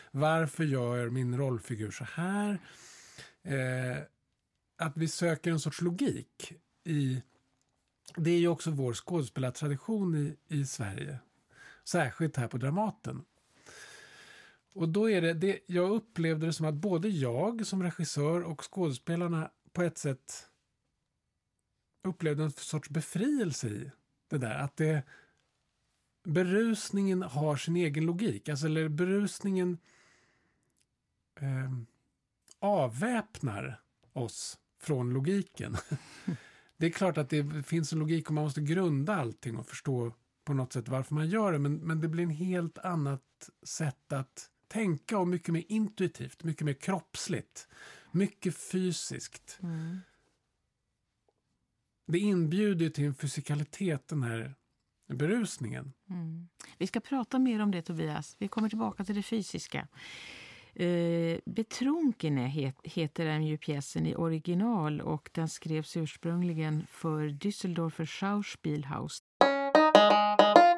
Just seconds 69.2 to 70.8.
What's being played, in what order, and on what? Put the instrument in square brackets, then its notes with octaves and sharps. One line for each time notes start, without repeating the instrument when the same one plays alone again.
[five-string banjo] C#4
D#4
G#3
G#3
G#3
F4